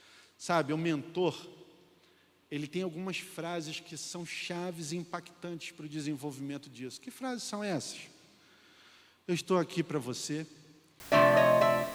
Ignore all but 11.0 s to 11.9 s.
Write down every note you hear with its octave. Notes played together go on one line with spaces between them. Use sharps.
C3 F3 A3 D4 D5 E5
C#5 D#5
D5 E5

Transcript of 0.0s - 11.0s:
Sabe, o mentor, ele tem algumas frases que são chaves impactantes para o desenvolvimento disso. Que frases são essas? Eu estou aqui para você,